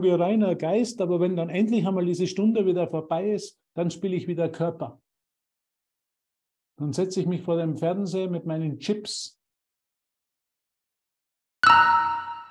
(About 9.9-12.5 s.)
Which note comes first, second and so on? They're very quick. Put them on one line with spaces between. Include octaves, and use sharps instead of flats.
F#6 E6 A#5